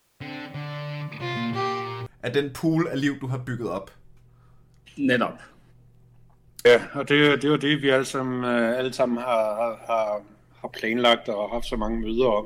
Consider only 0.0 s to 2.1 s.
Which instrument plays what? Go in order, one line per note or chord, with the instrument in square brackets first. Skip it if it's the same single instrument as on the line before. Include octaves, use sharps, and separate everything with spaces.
[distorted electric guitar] D3 [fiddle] C4
[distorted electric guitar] D3 [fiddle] D4
[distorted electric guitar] C3 [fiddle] F4
[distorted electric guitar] A#2
[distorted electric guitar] A#2 [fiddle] G4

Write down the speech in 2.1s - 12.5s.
af den pool af liv, du har bygget op. Netop. Ja, og det, det er jo det, vi alle sammen, øh, alle sammen har, har, har, planlagt og haft så mange møder om.